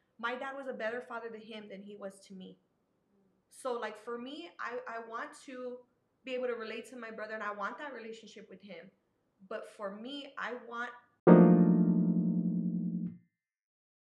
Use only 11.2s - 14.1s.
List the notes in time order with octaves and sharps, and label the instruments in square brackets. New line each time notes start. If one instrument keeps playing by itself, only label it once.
[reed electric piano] F3 F#3 A3 A#3 D4 D#4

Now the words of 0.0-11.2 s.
my dad was a better father to him than he was to me. So like for me, I, I want to be able to relate to my brother and I want that relationship with him. But for me, I want